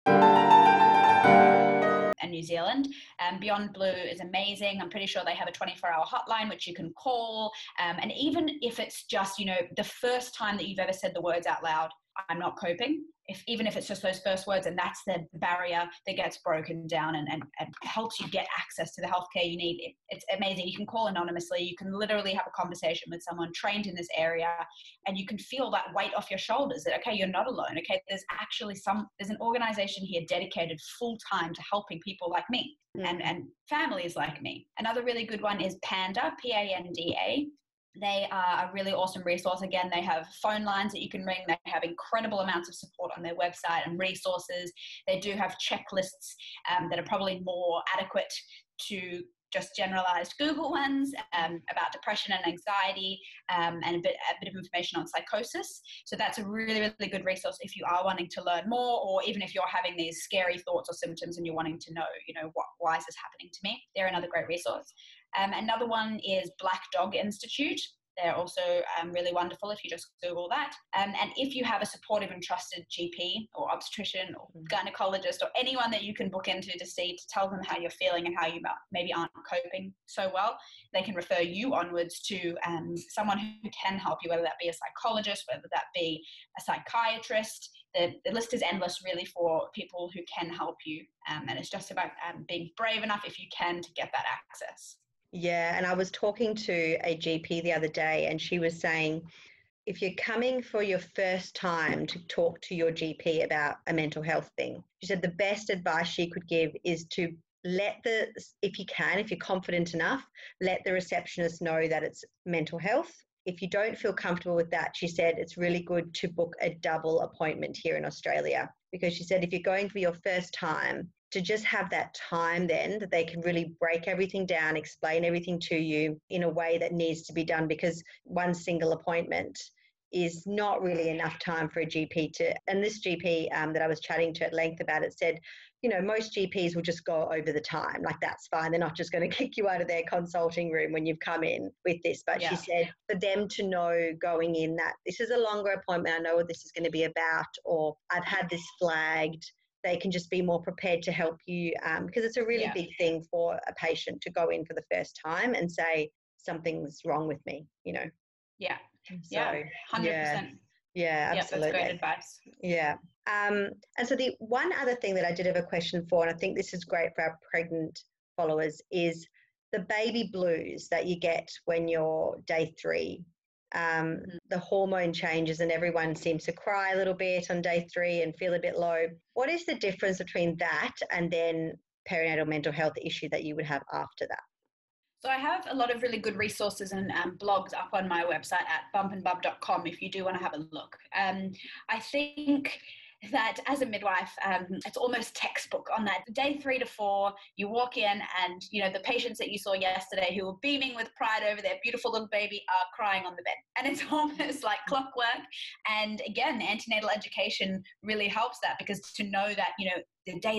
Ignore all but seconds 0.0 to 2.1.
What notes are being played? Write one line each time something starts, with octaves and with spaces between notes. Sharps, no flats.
D3 G3 A#3 G5
A5
A#5
A5
G5
A5
G5
A5
G5
D3 G3 A#3 F#5
D#5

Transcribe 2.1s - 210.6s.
and New Zealand. Um, Beyond Blue is amazing. I'm pretty sure they have a 24 hour hotline which you can call. Um, and even if it's just, you know, the first time that you've ever said the words out loud, I'm not coping, if even if it's just those first words and that's the barrier that gets broken down and, and, and helps you get access to the healthcare you need it, it's amazing. You can call anonymously. You can literally have a conversation with someone trained in this area and you can feel that weight off your shoulders that okay you're not alone. Okay there's actually some there's an organization here dedicated full time to helping people like me mm. and and families like me. Another really good one is panda p-a-n-d-a they are a really awesome resource. Again, they have phone lines that you can ring. They have incredible amounts of support on their website and resources. They do have checklists um, that are probably more adequate to just generalized Google ones um, about depression and anxiety um, and a bit, a bit of information on psychosis. So that's a really, really good resource if you are wanting to learn more or even if you're having these scary thoughts or symptoms and you're wanting to know, you know, what, why is this happening to me? They're another great resource. Um, another one is Black Dog Institute. They're also um, really wonderful if you just Google that. Um, and if you have a supportive and trusted GP or obstetrician or mm. gynecologist or anyone that you can book into to see to tell them how you're feeling and how you maybe aren't coping so well, they can refer you onwards to um, someone who can help you, whether that be a psychologist, whether that be a psychiatrist. The, the list is endless, really, for people who can help you. Um, and it's just about um, being brave enough, if you can, to get that access. Yeah, and I was talking to a GP the other day, and she was saying if you're coming for your first time to talk to your GP about a mental health thing, she said the best advice she could give is to let the, if you can, if you're confident enough, let the receptionist know that it's mental health. If you don't feel comfortable with that, she said it's really good to book a double appointment here in Australia because she said if you're going for your first time, to just have that time then that they can really break everything down, explain everything to you in a way that needs to be done because one single appointment is not really enough time for a GP to. And this GP um, that I was chatting to at length about it said, you know, most GPs will just go over the time. Like, that's fine. They're not just going to kick you out of their consulting room when you've come in with this. But yeah. she said, for them to know going in that this is a longer appointment, I know what this is going to be about, or I've had this flagged they can just be more prepared to help you um, because it's a really yeah. big thing for a patient to go in for the first time and say something's wrong with me you know yeah so, yeah 100% yeah. Yeah, absolutely. Yeah, that's great advice. Yeah. Um, and so the one other thing that I did have a question for, and I think this is great for our pregnant followers, is the baby blues that you get when you're day three um, mm-hmm. the hormone changes and everyone seems to cry a little bit on day three and feel a bit low. What is the difference between that and then perinatal mental health issue that you would have after that? So I have a lot of really good resources and um, blogs up on my website at bumpnbub.com if you do want to have a look. Um, I think that as a midwife, um, it's almost textbook on that. Day three to four, you walk in and, you know, the patients that you saw yesterday who were beaming with pride over their beautiful little baby are crying on the bed. And it's almost like clockwork. And again, antenatal education really helps that because to know that, you know, the day